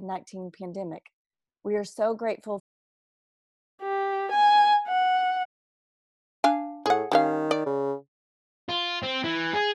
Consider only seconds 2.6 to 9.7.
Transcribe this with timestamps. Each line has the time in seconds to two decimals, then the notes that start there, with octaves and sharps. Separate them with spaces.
3.82 G4
4.32 G#5
4.88 F#5
6.44 D4 F5 G#5
6.86 A2 G#4 F#5
7.12 D#3 G3 C#4 F5
7.51 D5
7.66 C#3
8.69 F4
9.03 C4
9.24 E3
9.53 G#4